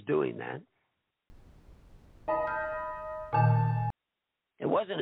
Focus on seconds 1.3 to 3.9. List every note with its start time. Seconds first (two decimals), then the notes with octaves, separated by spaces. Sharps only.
2.28 D#5 A5 B5
2.47 F6 G6
3.33 A#2 D#3 G#5 A5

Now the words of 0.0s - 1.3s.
doing that.